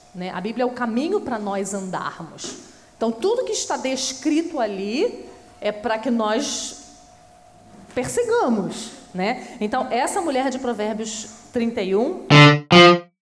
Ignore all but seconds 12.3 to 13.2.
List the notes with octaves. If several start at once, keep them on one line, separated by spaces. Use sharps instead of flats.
D3
F3